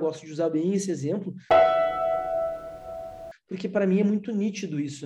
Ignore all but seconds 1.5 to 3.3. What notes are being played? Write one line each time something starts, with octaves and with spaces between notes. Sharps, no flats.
E5 F#5